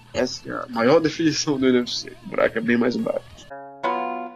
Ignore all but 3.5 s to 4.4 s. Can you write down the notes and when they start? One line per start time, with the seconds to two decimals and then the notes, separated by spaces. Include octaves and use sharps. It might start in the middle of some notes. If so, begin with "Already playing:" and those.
Already playing: C#3
3.83 F#3 B3 F4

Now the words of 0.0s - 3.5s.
Essa é a maior definição do NFC. O buraco é bem mais embaixo.